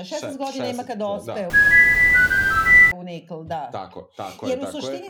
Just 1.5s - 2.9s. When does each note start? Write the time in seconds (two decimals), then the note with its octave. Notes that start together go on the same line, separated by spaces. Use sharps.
1.54 G#6
1.71 B6
1.95 B6
2.14 F#6
2.30 G6
2.50 E6
2.65 B6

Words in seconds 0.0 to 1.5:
še, godina 16, ima kad ospe da.